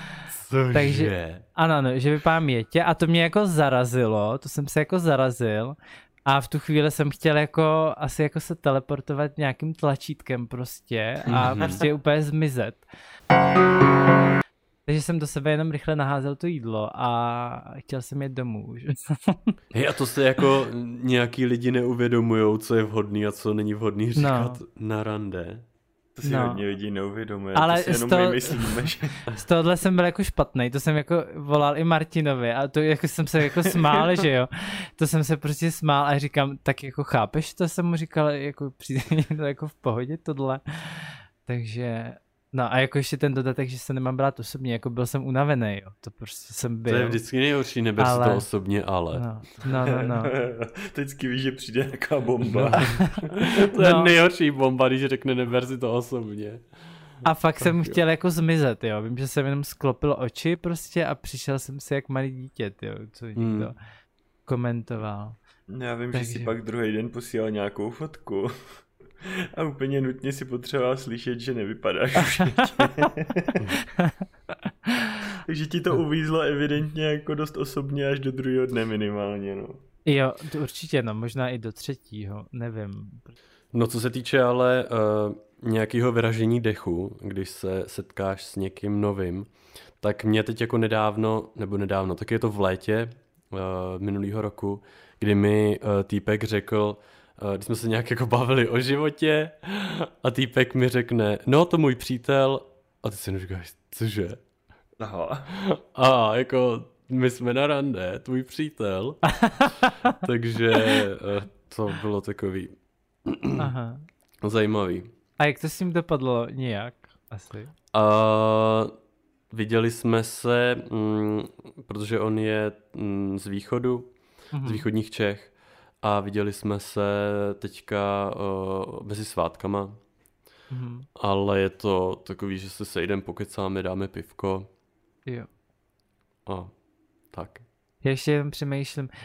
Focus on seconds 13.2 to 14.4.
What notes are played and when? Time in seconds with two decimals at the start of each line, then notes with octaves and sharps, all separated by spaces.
13.30 F#1 F#5
13.55 F#3 D#6
13.81 C#3 C#6
14.07 F#1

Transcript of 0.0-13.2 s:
Cože? Takže- Ano, ano, že vypadám jetě a to mě jako zarazilo, to jsem se jako zarazil a v tu chvíli jsem chtěl jako asi jako se teleportovat nějakým tlačítkem prostě a Mhm. prostě úplně zmizet.